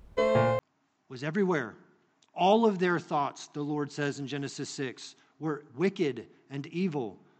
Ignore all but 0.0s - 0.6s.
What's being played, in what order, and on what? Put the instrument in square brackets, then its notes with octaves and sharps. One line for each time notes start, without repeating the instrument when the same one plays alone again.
[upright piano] A3 [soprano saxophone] C5
[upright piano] A#2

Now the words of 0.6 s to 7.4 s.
was everywhere. All of their thoughts, the Lord says in Genesis 6, were wicked and evil.